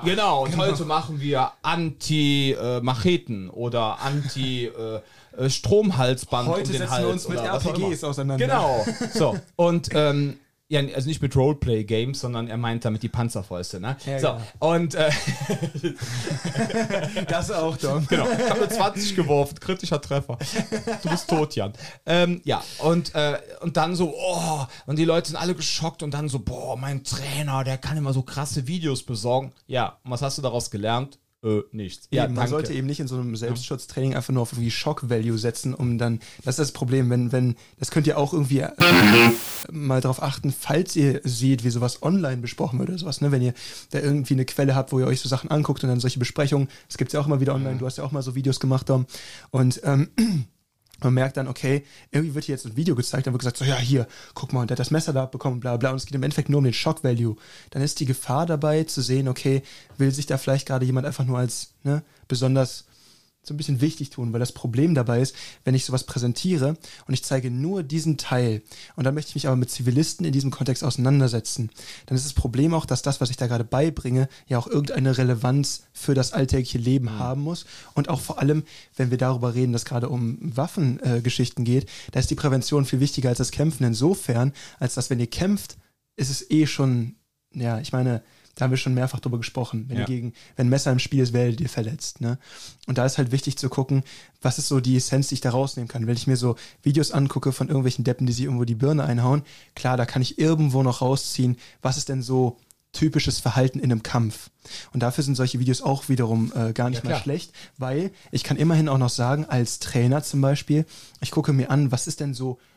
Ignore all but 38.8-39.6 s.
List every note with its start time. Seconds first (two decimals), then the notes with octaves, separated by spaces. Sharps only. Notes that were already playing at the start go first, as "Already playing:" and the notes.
38.81 F3
38.91 F2
39.02 G#2
39.12 A#2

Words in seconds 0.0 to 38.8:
genau, und Genau. heute machen wir Anti-Macheten oder Anti-Stromhalsband Heute um den setzen Hals wir uns mit RPGs auseinander. Genau, so, und, ähm, ja, also nicht mit Roleplay-Games, sondern er meint damit die Panzerfäuste, ne? Ja, so, genau. und äh, Das auch, Dom. genau, ich habe eine 20 geworfen, kritischer Treffer. Du bist tot, Jan. Ähm, ja, und, äh, und dann so, oh, und die Leute sind alle geschockt und dann so, boah, mein Trainer, der kann immer so krasse Videos besorgen. Ja, und was hast du daraus gelernt? Äh, nichts. Ja, eben, man sollte eben nicht in so einem Selbstschutztraining einfach nur auf irgendwie Shock-Value setzen, um dann, das ist das Problem, wenn, wenn, das könnt ihr auch irgendwie äh,